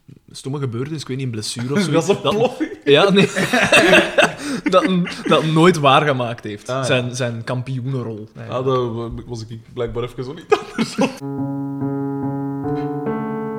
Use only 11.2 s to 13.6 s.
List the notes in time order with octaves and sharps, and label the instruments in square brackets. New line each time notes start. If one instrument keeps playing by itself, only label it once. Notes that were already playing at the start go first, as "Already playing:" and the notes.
Already playing: [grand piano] C#3
C#3
C#3
C#3
D3
A3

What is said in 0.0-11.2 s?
stomme gebeurtenis, ik weet niet, een blessure of zo. Dat is een. Ja, nee. dat, hem- dat nooit waargemaakt heeft, Ah, ja. zijn, zijn kampioenenrol. Ah, dat was ik blijkbaar even zo niet anders.